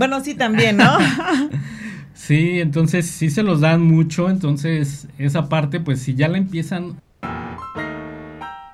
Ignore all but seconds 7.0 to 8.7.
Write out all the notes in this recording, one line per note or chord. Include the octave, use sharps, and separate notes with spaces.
F1 E2 A#2 G5 E6
C6 E6
D#2 A3 D#4 F6 A#6 C7
G5 A#5 E6 G6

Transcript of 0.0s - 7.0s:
Bueno, sí también, ¿no? sí, entonces sí se los dan mucho, entonces esa parte, pues si ya la empiezan...